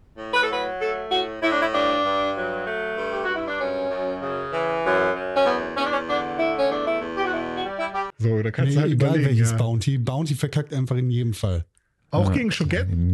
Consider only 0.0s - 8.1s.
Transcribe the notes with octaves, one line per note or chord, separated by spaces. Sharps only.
A2
B4
A4
F#3 B4
A3 A4
A2 F#4
A2 E4
D4
E4
G2 D4
G2
F#3
A3
G2
G4
G2 F#4
E4
D4
F#2 C#4
F#2
C#3
E3
F#2
F#2
C#4
E2 B3
E2 C#4
D4
C#4
D3 D4
A3 E4
C#4
E2 D4
E4
E2
G4
F#4
B2 E4
F#4
G3
E4
G3 G4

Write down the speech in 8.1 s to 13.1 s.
So, da kannst Nee, du halt egal überlegen. welches ja. Bounty. Bounty verkackt einfach in jedem Fall. Auch Ja, gegen Schogetten?